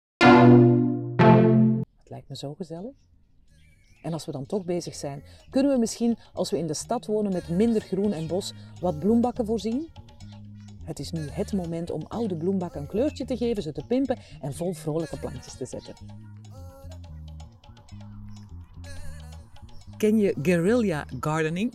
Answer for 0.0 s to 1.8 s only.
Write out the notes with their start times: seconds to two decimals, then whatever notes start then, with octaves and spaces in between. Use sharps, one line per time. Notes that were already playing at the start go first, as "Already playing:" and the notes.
0.21 B2 B3 D4 F4
1.19 C3 F3 A3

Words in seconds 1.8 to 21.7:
Lijkt me zo gezellig. En als we dan toch bezig zijn, kunnen we misschien, als we in de stad wonen met minder groen en bos, wat bloembakken voorzien? Het is nu het moment om oude bloembakken een kleurtje te geven, ze te pimpen en vol vrolijke plantjes te zetten. Ken je guerrilla gardening?